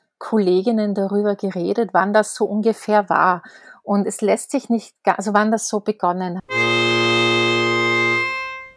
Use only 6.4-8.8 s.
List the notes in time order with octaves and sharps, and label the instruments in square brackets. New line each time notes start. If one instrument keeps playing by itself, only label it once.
[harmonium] A#2 G#4 [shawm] C5